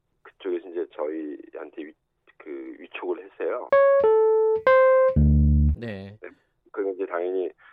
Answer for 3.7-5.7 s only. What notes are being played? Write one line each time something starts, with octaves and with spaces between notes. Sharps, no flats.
C#5
A4
C5
D2